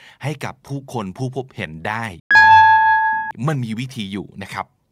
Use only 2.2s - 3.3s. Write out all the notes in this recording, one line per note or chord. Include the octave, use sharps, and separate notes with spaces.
A5 G#6